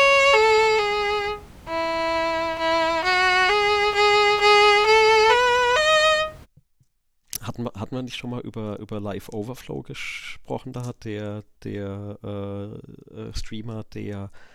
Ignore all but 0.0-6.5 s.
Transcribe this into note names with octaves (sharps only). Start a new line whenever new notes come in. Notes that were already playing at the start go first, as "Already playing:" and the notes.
Already playing: C#5
A4
G#4
E4
E4
F#4
G#4
G#4
G#4
A4
B4
D#5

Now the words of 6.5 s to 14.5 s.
Hatten wir, hatten wir nicht schon mal über, über Live Overflow gesprochen? Da hat der, der äh, äh Streamer, der